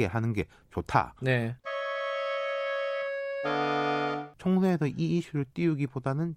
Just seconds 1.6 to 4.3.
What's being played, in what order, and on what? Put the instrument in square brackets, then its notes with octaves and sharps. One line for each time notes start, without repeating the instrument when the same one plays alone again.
[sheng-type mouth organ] C#5 [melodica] D#5 E5 C#6
[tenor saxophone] D3 [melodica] B3 D#5 F5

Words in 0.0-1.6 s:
하는 게 좋다. 네.